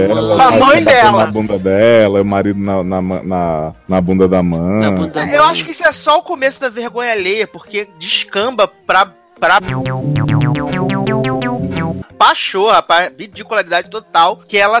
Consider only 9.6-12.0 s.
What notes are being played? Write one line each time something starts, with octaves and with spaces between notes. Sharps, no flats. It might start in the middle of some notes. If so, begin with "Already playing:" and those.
Already playing: F#3
C3
C4
C3
D3
A2
A2 D3
B2
D3 C4
F#3
C3
G3
C3 A3
C4
C3
B3
F#2
E3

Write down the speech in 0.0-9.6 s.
dela. Com a mãe dela. Na bunda dela o marido na, na, na, na bunda da mãe. Bunda Eu acho que isso é só o começo da vergonha alheia, porque descamba pra pra